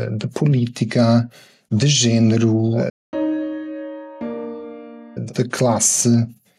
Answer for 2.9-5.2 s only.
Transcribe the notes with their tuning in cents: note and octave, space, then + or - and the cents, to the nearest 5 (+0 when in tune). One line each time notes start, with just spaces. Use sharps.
D#4 +0 C#5 +0
A#3 +0 D4 +25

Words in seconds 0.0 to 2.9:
de política, de género,